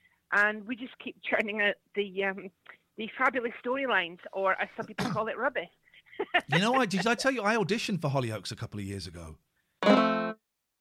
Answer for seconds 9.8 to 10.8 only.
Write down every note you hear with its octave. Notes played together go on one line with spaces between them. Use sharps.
F3 F#3 G#3 A3 C4